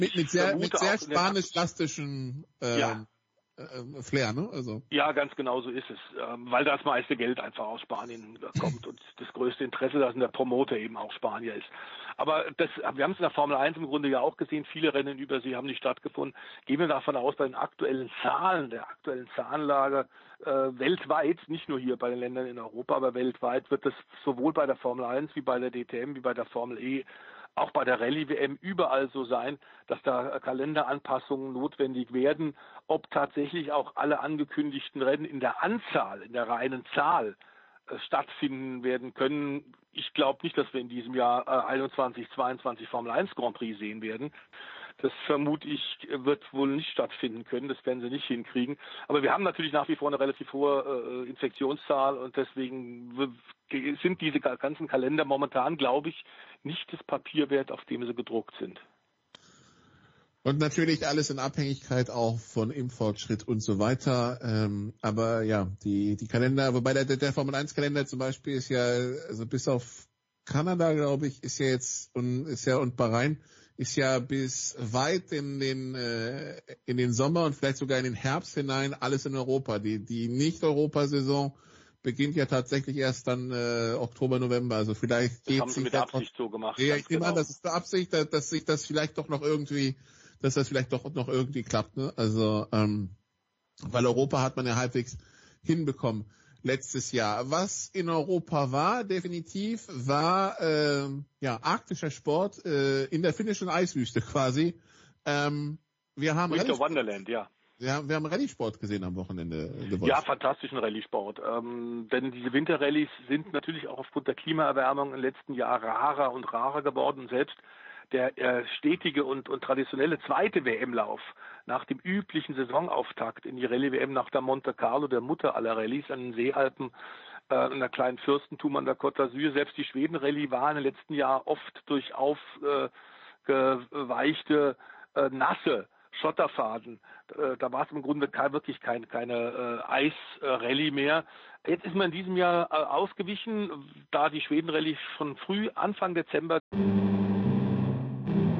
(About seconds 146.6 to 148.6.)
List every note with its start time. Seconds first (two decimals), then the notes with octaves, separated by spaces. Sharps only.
146.73 D2 G#2 G3
147.44 C3 A#3
148.26 G#2 E3 G3
148.44 E2 A#2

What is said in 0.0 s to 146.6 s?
Mit, mit sehr, mit sehr spanisch-lastischen äh, ja. Äh, Flair, ne? Also. Ja, ganz genau so ist es. Ähm, weil das meiste Geld einfach aus Spanien kommt und das größte Interesse, dass der Promoter eben auch Spanier ist. Aber das, wir haben es in der Formel 1 im Grunde ja auch gesehen, viele Rennen über sie haben nicht stattgefunden. Gehen wir davon aus, bei den aktuellen Zahlen, der aktuellen Zahlenlage äh, weltweit, nicht nur hier bei den Ländern in Europa, aber weltweit wird es sowohl bei der Formel 1 wie bei der DTM wie bei der Formel E auch bei der Rallye-WM überall so sein, dass da Kalenderanpassungen notwendig werden. Ob tatsächlich auch alle angekündigten Rennen in der Anzahl, in der reinen Zahl äh, stattfinden werden können. Ich glaube nicht, dass wir in diesem Jahr äh, 21, 22 Formel 1 Grand Prix sehen werden. Das vermute ich wird wohl nicht stattfinden können. Das werden sie nicht hinkriegen. Aber wir haben natürlich nach wie vor eine relativ hohe äh, Infektionszahl und deswegen sind diese ganzen Kalender momentan, glaube ich, nicht das Papier wert, auf dem sie gedruckt sind. Und natürlich alles in Abhängigkeit auch von Impffortschritt und so weiter. Ähm, aber ja, die, die Kalender, wobei der, der Formel 1 Kalender zum Beispiel ist ja, also bis auf Kanada, glaube ich, ist ja jetzt und ist ja und Bahrain ist ja bis weit in den äh, in den Sommer und vielleicht sogar in den Herbst hinein alles in Europa. Die die Nicht-Europa-Saison beginnt ja tatsächlich erst dann äh, Oktober, November. Also vielleicht das geht haben sie mit Absicht so gemacht. Ja, ich nehme genau. an, das ist mit Absicht, dass, dass sich das vielleicht doch noch irgendwie dass das vielleicht doch noch irgendwie klappt. Ne? Also ähm, weil Europa hat man ja halbwegs hinbekommen letztes Jahr. Was in Europa war, definitiv, war äh, ja arktischer Sport äh, in der finnischen Eiswüste quasi. Ähm, wir haben Winter Wonderland, ja. Ja, wir haben Rallye-Sport gesehen am Wochenende. Gewonnen. Ja, fantastischen Rallye-Sport. Ähm, denn diese Winterrallyes sind natürlich auch aufgrund der Klimaerwärmung im letzten Jahr rarer und rarer geworden. Selbst der äh, stetige und, und traditionelle zweite WM-Lauf nach dem üblichen Saisonauftakt in die Rallye-WM nach der Monte Carlo, der Mutter aller Rallyes an den Seealpen, äh, in der kleinen Fürstentum an der Côte d'Azur. Selbst die Schweden-Rallye war den letzten Jahren oft durch aufgeweichte, äh, äh, nasse Schotterfaden. Äh, da war es im Grunde kein, wirklich kein, keine äh, Eisrallye mehr. Jetzt ist man in diesem Jahr äh, ausgewichen, da die Schweden-Rallye schon früh Anfang Dezember